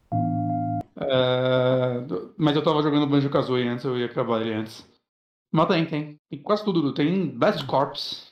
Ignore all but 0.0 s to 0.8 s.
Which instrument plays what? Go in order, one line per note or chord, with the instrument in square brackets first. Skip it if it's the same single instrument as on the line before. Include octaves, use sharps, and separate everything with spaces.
[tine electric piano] A2 E3 B3 D4 F5
F5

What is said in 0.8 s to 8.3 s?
É, mas eu tava jogando Banjo Kazooie antes, eu ia acabar ele antes. Mas tem, tem. Tem quase tudo. Tem Best Corps.